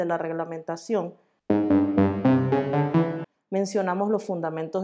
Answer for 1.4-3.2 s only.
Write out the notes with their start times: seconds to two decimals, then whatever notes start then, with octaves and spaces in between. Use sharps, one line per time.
1.50 G#2
1.70 G2
1.97 G2
2.25 C3
2.52 C#3
2.73 D3
2.94 E3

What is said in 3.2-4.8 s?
mencionamos los fundamentos